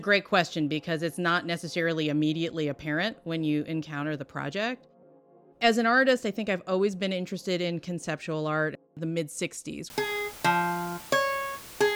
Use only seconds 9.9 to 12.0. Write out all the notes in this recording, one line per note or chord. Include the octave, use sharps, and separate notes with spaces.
G#4
F3
C#5
G#4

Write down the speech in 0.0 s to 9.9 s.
great question because it's not necessarily immediately apparent when you encounter the project. As an artist, I think I've always been interested in conceptual art. The mid 60s,